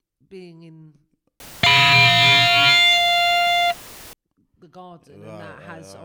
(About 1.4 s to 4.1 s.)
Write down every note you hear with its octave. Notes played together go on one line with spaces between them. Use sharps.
F5 B5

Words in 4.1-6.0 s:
the garden and that right, has right.